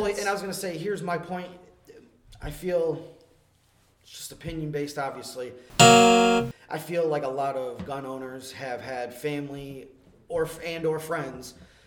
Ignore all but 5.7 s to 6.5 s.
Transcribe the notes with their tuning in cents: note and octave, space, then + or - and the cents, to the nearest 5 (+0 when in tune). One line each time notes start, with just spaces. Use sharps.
F#3 +0 A#3 +0 F5 +0